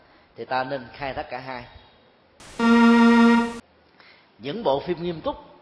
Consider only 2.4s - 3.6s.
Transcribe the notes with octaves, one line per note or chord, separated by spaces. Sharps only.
A#3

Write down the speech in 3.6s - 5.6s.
Những bộ phim nghiêm túc,